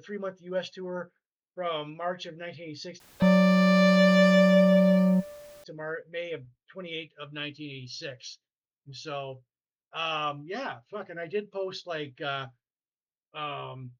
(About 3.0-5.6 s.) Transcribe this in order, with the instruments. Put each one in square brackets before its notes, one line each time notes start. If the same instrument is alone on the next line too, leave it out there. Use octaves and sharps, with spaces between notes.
[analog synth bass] F#3 [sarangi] D5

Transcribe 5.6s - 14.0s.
to Mar- May of 28 of 1986. And so um, yeah, fucking, I did post like uh, um,